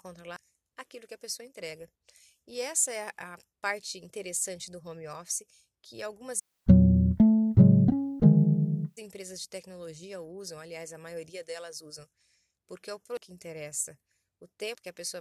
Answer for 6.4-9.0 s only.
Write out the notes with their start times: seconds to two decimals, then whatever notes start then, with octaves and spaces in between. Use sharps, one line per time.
6.68 E2 A#2 F#3
7.20 A3
7.57 A2 C#3 F#3 G#3
7.88 B3 C#4
8.22 D3 D#3 F3 G#3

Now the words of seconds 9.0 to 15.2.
empresas de tecnologia usam, aliás, a maioria delas usam, porque é o que interessa. O tempo que a pessoa